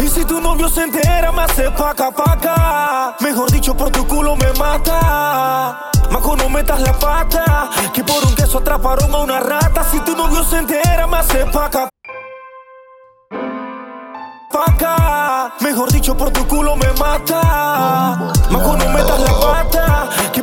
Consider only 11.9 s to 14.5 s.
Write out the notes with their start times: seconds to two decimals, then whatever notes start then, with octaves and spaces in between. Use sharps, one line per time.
12.05 C5 D7
13.31 G3 A3 B3 C4 D4
14.14 A5